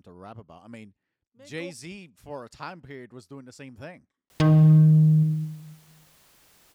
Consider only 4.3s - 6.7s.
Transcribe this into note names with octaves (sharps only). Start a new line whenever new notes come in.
D#3